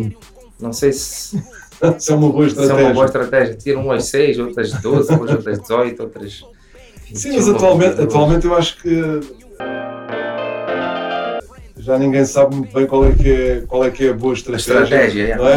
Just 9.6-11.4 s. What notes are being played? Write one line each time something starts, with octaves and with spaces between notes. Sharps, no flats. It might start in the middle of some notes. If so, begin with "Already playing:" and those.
Already playing: A#2 G3 C4 D#5 G5
A#2 A3 D4
C5 D#5
F3 A3 C4 D#4
F5 A5
D#5 G5
D5 F5
A#3